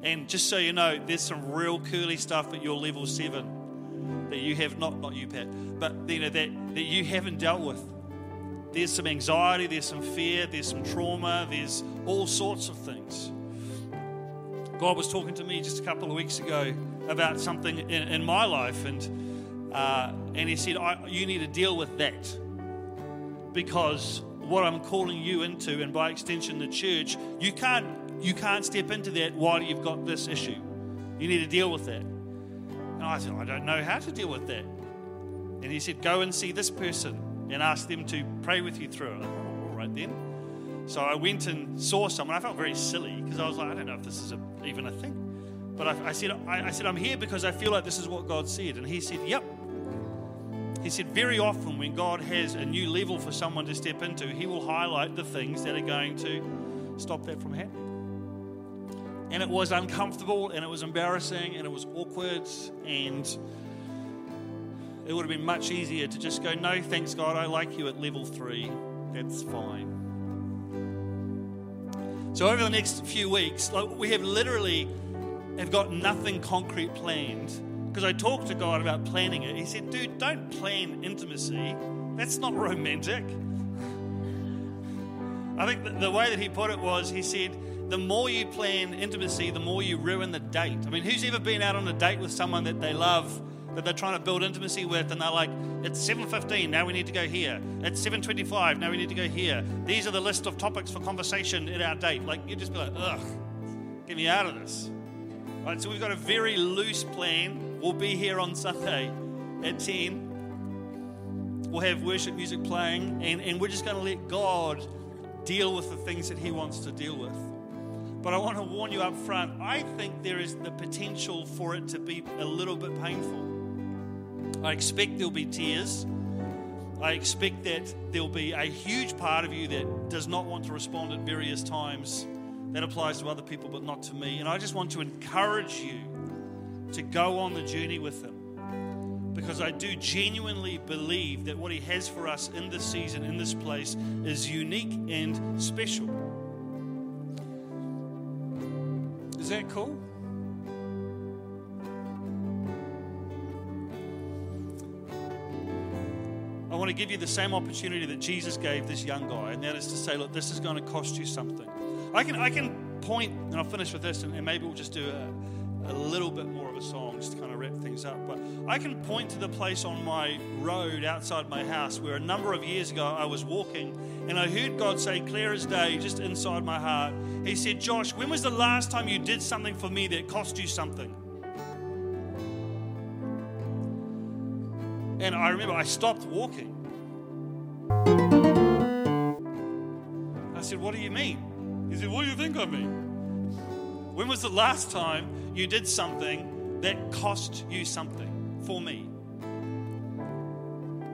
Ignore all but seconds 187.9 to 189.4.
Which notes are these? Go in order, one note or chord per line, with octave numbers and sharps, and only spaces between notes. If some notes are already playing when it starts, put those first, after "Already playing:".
Already playing: G#2
F3 G#4
B4
A#3 D4
D#4
D2 F4
B3
D3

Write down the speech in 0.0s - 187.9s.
And just so you know, there's some real curly stuff at your level 7 that you have not, not you, Pat, but you know, that, that you haven't dealt with. There's some anxiety, there's some fear, there's some trauma, there's all sorts of things. God was talking to me just a couple of weeks ago about something in, in my life, and, uh, and He said, You need to deal with that because what I'm calling you into, and by extension the church, you can't you can't step into that while you've got this issue. You need to deal with that. And I said, I don't know how to deal with that. And he said, Go and see this person and ask them to pray with you through it. All right then. So I went and saw someone. I felt very silly because I was like, I don't know if this is a, even a thing. But I, I said, I, I said, I'm here because I feel like this is what God said. And he said, Yep, he said, very often when God has a new level for someone to step into, He will highlight the things that are going to stop that from happening. And it was uncomfortable and it was embarrassing and it was awkward and it would have been much easier to just go, No, thanks, God, I like you at level three. That's fine. So over the next few weeks, like we have literally have got nothing concrete planned because I talked to God about planning it. He said, dude, don't plan intimacy. That's not romantic. I think the way that he put it was he said, the more you plan intimacy, the more you ruin the date. I mean, who's ever been out on a date with someone that they love, that they're trying to build intimacy with, and they're like, it's 7.15, now we need to go here. It's 7.25, now we need to go here. These are the list of topics for conversation at our date. Like, you'd just be like, ugh, get me out of this. Right, so we've got a very loose plan We'll be here on Sunday at 10. We'll have worship music playing, and, and we're just going to let God deal with the things that He wants to deal with. But I want to warn you up front I think there is the potential for it to be a little bit painful. I expect there'll be tears. I expect that there'll be a huge part of you that does not want to respond at various times. That applies to other people, but not to me. And I just want to encourage you to go on the journey with Him. Because I do genuinely believe that what He has for us in this season, in this place, is unique and special. Is that cool? I want to give you the same opportunity that Jesus gave this young guy, and that is to say, look, this is going to cost you something. I can, I can point, and I'll finish with this, and, and maybe we'll just do a, a little bit more of a song just to kind of wrap things up. But I can point to the place on my road outside my house where a number of years ago I was walking and I heard God say, clear as day, just inside my heart, He said, Josh, when was the last time you did something for me that cost you something? And I remember I stopped walking.